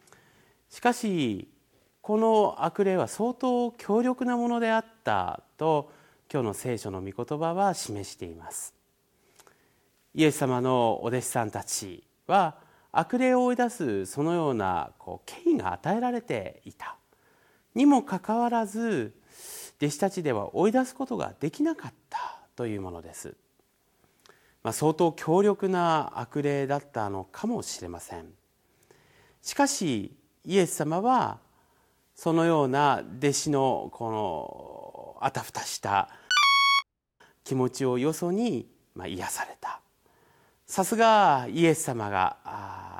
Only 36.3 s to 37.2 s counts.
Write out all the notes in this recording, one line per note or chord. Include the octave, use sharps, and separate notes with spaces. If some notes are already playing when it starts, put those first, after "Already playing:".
F#6
D6
C#6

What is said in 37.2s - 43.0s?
気持ちをよそに癒されたさすがイエス様が